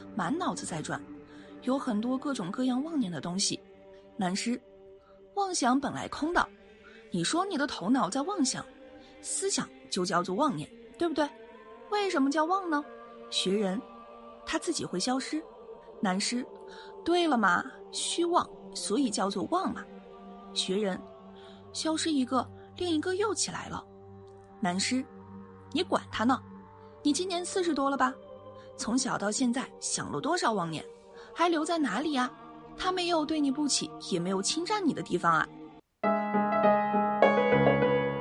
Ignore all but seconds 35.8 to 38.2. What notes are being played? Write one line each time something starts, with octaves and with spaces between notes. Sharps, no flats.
G#3 E5
G#3
E5
G#3 D#5
G#3
G#3 C#5
B4
C#2 B4
C#5
C#2 B4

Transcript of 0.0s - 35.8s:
满脑子在转，有很多各种各样妄念的东西。南师，妄想本来空的，你说你的头脑在妄想，思想就叫做妄念，对不对？为什么叫妄呢？学人，他自己会消失。南师，对了嘛，虚妄，所以叫做妄嘛。学人，消失一个，另一个又起来了。南师，你管他呢？你今年四十多了吧？从小到现在想了多少妄念，还留在哪里呀？他没有对你不起，也没有侵占你的地方啊，